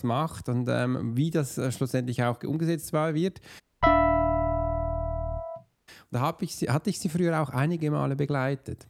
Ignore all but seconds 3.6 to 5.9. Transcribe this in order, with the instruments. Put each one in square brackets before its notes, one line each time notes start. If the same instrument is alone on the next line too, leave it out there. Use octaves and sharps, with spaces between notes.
[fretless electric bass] D#1 D4 [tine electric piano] E5 F5 B5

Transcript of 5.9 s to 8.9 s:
Und da ich sie, hatte ich sie früher auch einige Male begleitet.